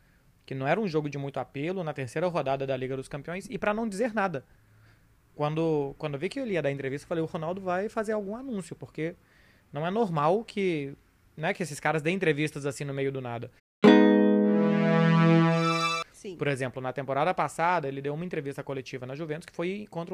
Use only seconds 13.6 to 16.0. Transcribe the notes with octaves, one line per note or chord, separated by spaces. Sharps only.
G#3 B3 D#4
E3
D6 E6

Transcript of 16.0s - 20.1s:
Sim. Por exemplo, na temporada passada, ele deu uma entrevista coletiva na Juventus que foi contra